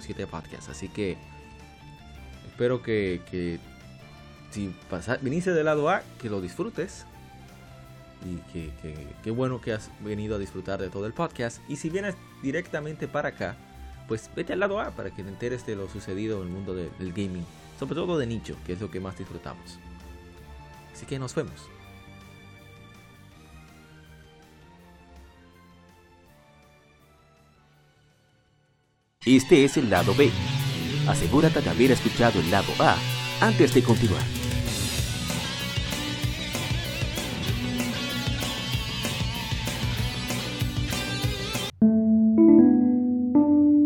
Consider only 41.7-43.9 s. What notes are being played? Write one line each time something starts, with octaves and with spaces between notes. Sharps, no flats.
A3
E4
D4
B3
D4